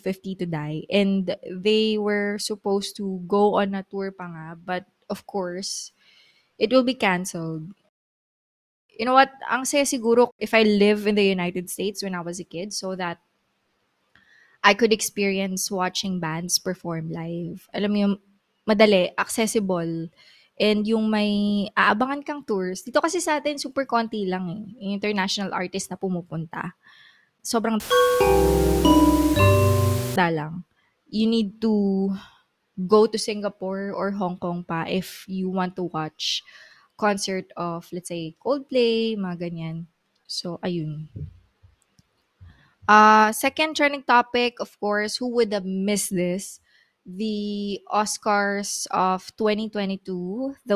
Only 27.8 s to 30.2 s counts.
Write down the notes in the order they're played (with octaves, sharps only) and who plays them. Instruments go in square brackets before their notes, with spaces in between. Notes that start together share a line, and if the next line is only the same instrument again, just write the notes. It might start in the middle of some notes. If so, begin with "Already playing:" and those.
[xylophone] B4 C#6 G6
[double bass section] C2 D#3 F3 [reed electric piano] G4 [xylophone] G5 G#5 A#5
[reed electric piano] D4 D#4 [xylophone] B5
[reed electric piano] G2 C6 [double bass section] B2 [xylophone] G4 D5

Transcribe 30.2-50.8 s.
dalang. You need to go to Singapore or Hong Kong pa if you want to watch concert of, let's say, Coldplay, mga ganyan. So, ayun. Uh, second trending topic, of course, who would have missed this? The Oscars of 2022, the